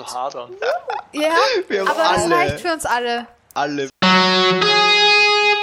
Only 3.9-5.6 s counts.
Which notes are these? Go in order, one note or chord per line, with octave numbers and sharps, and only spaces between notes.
F#3
G#4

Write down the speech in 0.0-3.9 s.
so hart an. Ja, Wir haben aber das alle- reicht für uns alle. Alle